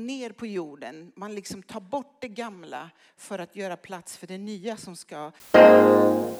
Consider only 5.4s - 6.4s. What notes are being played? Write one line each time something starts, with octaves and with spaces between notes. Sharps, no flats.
G#2 A#3 C4 F4 G#4 D#5 A5